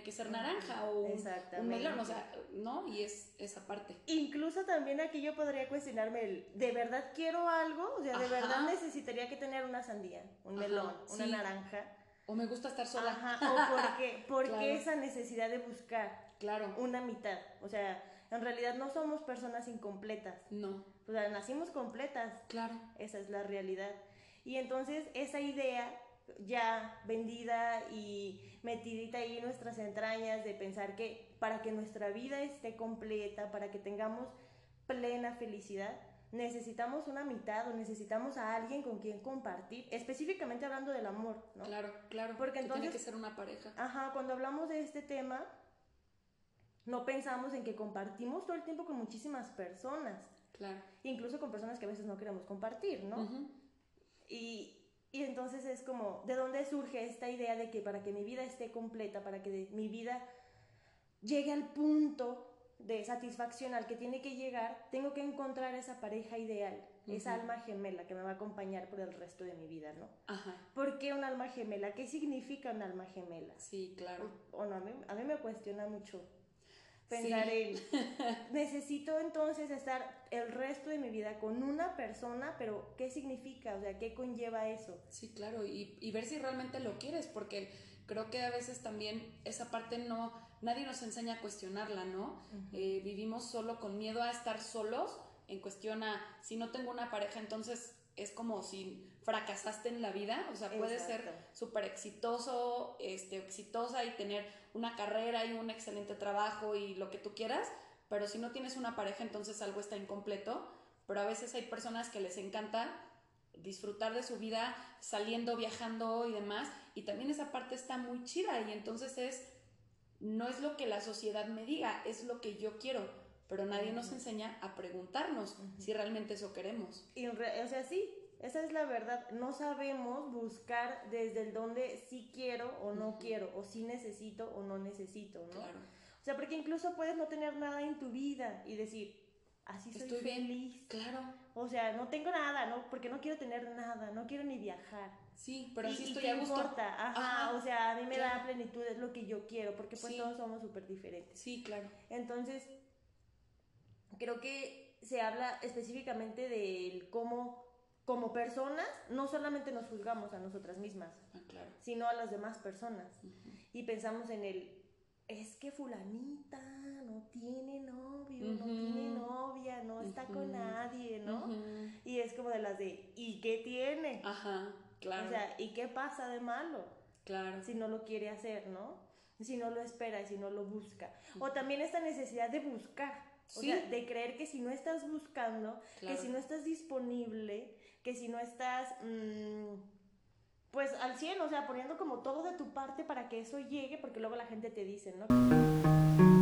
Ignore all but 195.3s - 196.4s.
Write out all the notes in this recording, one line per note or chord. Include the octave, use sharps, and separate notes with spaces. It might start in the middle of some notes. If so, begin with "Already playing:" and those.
Already playing: B2
D#3
D#3
F#3